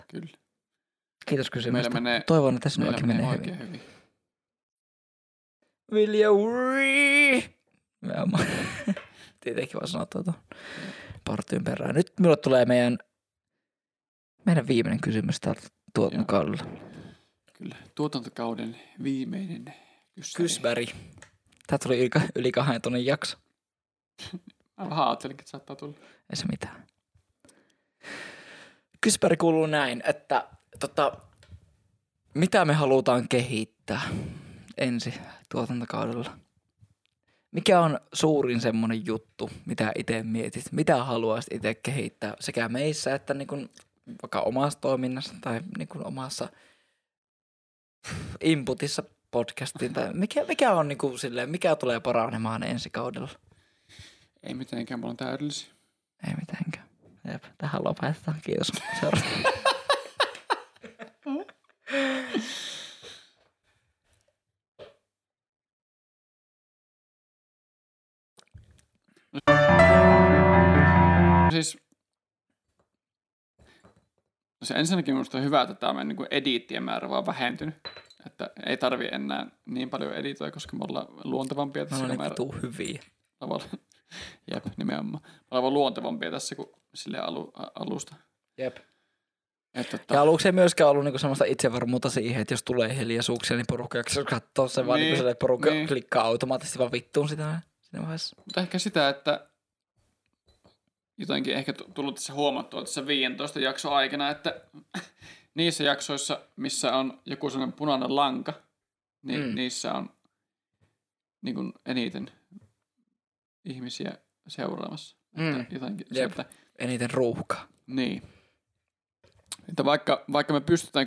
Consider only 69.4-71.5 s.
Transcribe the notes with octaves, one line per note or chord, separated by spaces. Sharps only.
D3 D5
F2
E5
F#3
F2
D3
F2
D3
F2
F3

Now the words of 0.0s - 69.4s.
Kyllä. Kiitos kysymästä. Meillä menee, Toivon, että meillä sinullakin menee, menee, oikein hyvin. hyvin. Vilja Uri! Mä Tietenkin vaan sanoa tuota partyyn perään. Nyt minulle tulee meidän, meidän viimeinen kysymys täältä tuotantokaudella. Kyllä. Tuotantokauden viimeinen kyssäri. Kysväri. Tämä tuli yli, yli kahden tunnin jakso. Mä vähän ajattelinkin, että saattaa tulla. Ei se mitään. Kyspäri kuuluu näin, että tota, mitä me halutaan kehittää ensi tuotantokaudella? Mikä on suurin semmoinen juttu, mitä itse mietit? Mitä haluaisit itse kehittää sekä meissä että niin kuin vaikka omassa toiminnassa tai niin kuin omassa inputissa podcastiin? Tai mikä, mikä on niin kuin silleen, mikä tulee paranemaan ensi kaudella? Ei mitenkään, mulla on täydellisiä. Ei mitenkään. Jep, tähän lopetetaan. Kiitos. No